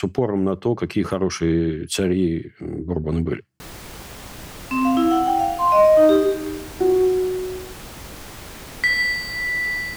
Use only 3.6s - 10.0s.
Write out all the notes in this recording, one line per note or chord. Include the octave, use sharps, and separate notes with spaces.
C4
F5
E4
F#5
G5
F5
C6
D#5
D#5
D#4
G4
F#4
B6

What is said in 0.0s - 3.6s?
упором на то, какие хорошие цари Бурбоны были.